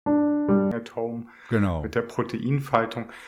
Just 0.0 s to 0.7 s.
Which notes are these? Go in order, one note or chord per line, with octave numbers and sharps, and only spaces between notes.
D4
G3